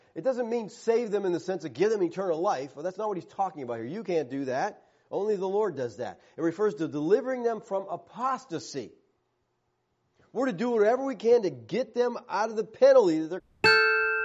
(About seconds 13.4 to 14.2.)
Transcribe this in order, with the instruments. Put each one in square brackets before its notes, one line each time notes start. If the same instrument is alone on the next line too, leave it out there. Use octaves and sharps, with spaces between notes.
[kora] A4 [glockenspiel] F6 G6 E7